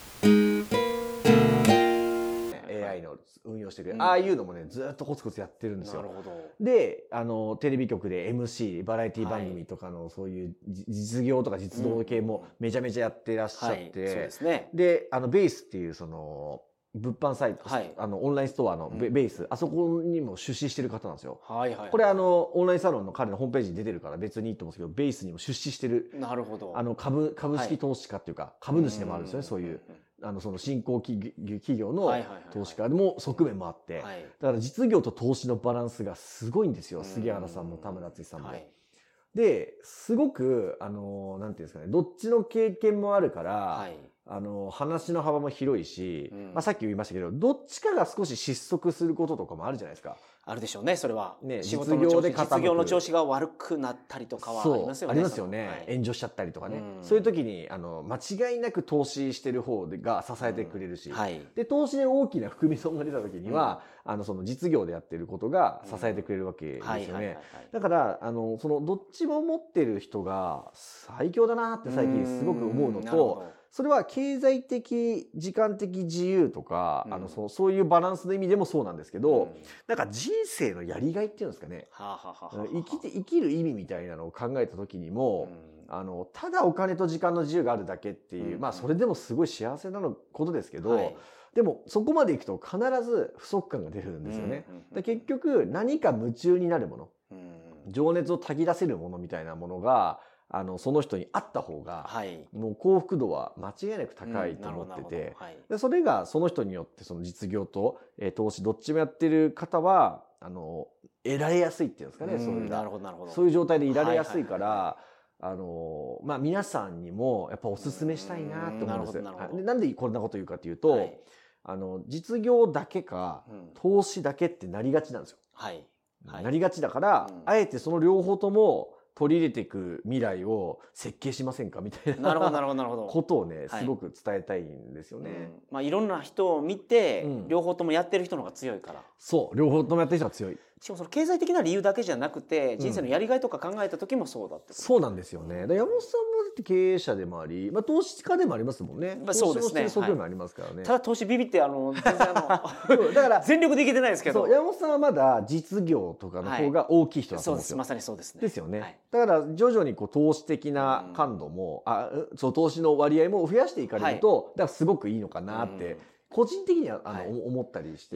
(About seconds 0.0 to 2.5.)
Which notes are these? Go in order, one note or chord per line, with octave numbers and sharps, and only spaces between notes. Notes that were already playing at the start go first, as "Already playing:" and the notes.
G#3 D#4
A#3 B4
D2 B2 D3 A3 A#3
A#3 F4 D#5 G5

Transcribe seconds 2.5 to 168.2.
はいはいはいはい AI の運用してる、うんああいうのもね、ずっとコツコツやってるんですよ。なるほど。で、あの、テレビ局で MC、バラエティ番組とかの、そういうじ実業とか実動系もめちゃめちゃやってらっしゃはい。そうって、ですね。で、あの、ベースっていう、その、物販サイト、はいあの、オンラインストアのベ,、うんベース、あそこにも出資してる方なんですよ。はいはい。これあの、オンラインサロンの彼のホームページに出てるから別にいいと思うんですけど、ベースにも出資してる、なるほど。あの、株、株式投資家っていうか、株主でもあるんですよね、んそういう、。あの、その新興企業企業の投資家でも側面もあって、はい。だから実業と投資のバランスがすごいんですよ、うん杉原さんも田村敦さんも。はい。で、すごく、あの、なんていうんですかね、どっちの経験もあるから、はい。あの、話の幅も広いし、うんまあさっき言いましたけど、どっちかが少し失速することとかもあるじゃないですか。あるでしょうね、それは。ね仕事の調子実業で傾く実業の調子が悪くなったりとかはありますよね。ありますよね。はい炎上しちゃったりとかね。うんそういう時に、あの、間違いなく投資してる方が支えてくれるし、はい。で、投資で大きな含み損が出た時には、あの、その実業でやってることが支えてくれるわけですよねはい。。だから、あの、その、どっちも持ってる人が最強だなって最近すごく思うのと、それは経済的、時間的自由とか、うん。あのそうそういうバランスの意味でもそうなんですけど、うん。なんか人生のやりがいっていうんですかね。はあはあは生きて、生きる意味みたいなのを考えた時にも、うん。あの、ただお金と時間の自由があるだけっていう、うん。まあそれでもすごい幸せなのことですけど、はい。でもそこまでいくと必ず不足感が出るんですよね。で結局何か夢中になるもの、うん。情熱をたぎらせるものみたいなものが、あの、その人にあった方が、はい。もう幸福度は間違いなく高いうんと思ってて、ほどはいでそれがその人によってその実業と、えー投資どっちもやってる方は、あの、得られやすいっていうんですかね、うんそれが。なるほどなるほど。そういう状態でいられやすいかはいはいら、あの、まあ、皆さんにもやっぱお勧めしたいなって思うんですうんななんでこんなこと言うかというと、はいあの、実業だけか、うん投資だけってなりがちなんですよ。はい。はいなりがちだから、うんあえてその両方とも取り入れていく未来を設計しませんかみたいななるほどなるほどなるほど。ことをね、はいすごく伝えたいんですよね。うんまあいろんな人を見て、うん両方ともやってる人の方が強いから。そう、両方ともやってる人は強い。しかもその経済的な理由だけじゃなくて、人生のやりがいとか考えた時もそうだってこと。そうなんですよね。で山本さんも経営者でもあり、まあ、投資家でもありますもんね。まあそうですね側面もありますからね。ただ投資ビビってあの全然あ そうだからの、 全力でいけてないですけど。山本さんはまだ実業とかの方が大きい人だとそうです。思うんですよ。まさにそうですね。ですよね。はいだから徐々にこう投資的な感度も、あうそう投資の割合も増やしていかれると、だからすごくいいのかなって、うん個人的にはあの、はい思ったりしてて。